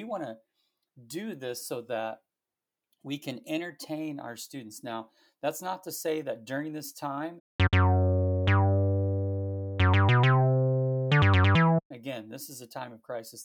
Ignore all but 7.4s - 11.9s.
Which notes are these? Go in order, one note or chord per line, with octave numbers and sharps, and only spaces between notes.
F#2
F#2
G2
F#2
G2
B2
C3
D3
G2
F#2
G2
E3